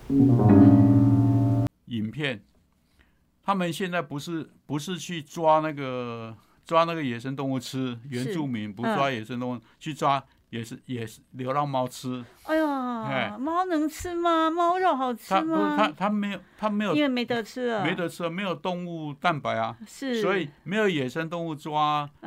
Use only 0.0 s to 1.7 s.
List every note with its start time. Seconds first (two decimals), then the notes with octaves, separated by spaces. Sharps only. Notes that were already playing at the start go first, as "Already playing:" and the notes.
0.10 C#3
0.19 B2
0.29 A#2
0.39 G#2
0.49 G2 A#2 G#3 C#4